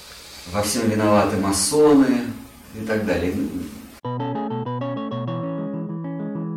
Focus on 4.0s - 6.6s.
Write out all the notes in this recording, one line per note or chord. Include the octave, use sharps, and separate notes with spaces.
B2 B4
C#4 A4
A3 G#4
B2 A4
B2 B4
C#4 C#5
A3 C#5
B2 C#5
E3 C#5
C#4
G#3
E3
E3
C#4
G#3
E3